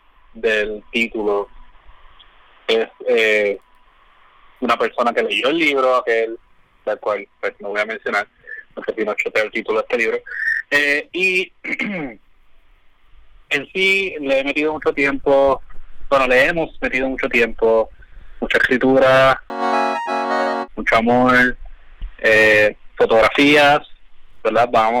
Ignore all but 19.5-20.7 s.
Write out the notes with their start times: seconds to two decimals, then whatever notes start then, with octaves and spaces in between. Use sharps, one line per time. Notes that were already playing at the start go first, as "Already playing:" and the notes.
Already playing: A#3 C#4 F#4
19.61 F#5
19.72 E5 G#5
19.94 A#5
20.06 A#3 C#4 F#4 E5 G#5
20.30 D#5 F#5
20.39 C#5
20.46 D#5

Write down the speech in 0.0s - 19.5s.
del título es eh, una persona que leyó el libro, aquel, del cual pues, no voy a mencionar, porque si no el título de este libro. Eh, y en sí le he metido mucho tiempo, bueno, le hemos metido mucho tiempo, mucha escritura,